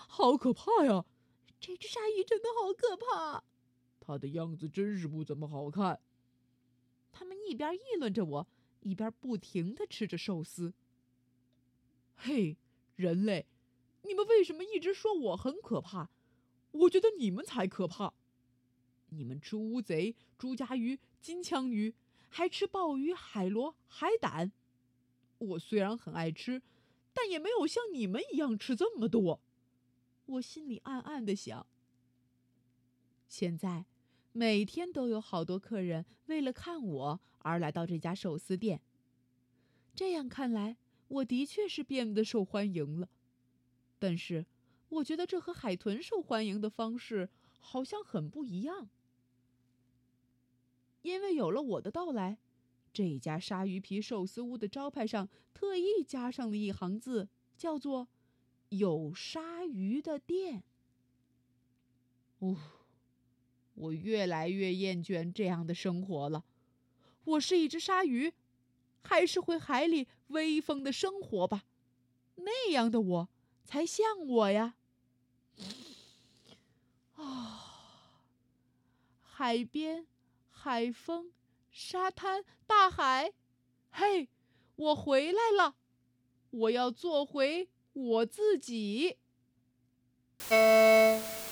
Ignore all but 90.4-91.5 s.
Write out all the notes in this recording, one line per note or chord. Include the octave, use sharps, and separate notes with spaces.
A3